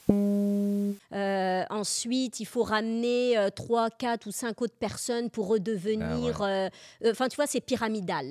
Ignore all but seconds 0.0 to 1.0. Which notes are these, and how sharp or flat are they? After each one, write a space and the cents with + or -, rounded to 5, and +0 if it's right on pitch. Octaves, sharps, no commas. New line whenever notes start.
G#3 -45